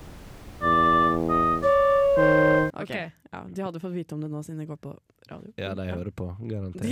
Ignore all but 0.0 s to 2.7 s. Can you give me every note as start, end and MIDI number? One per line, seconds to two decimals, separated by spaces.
0.63 1.67 40
0.63 1.11 74
1.29 1.55 75
1.63 2.58 73
1.63 2.00 74
2.17 2.66 51
2.17 2.66 72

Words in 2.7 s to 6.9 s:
Ok, ja, De hadde fått vite om det nå siden det går på radio. Ja, de hører på, garantert.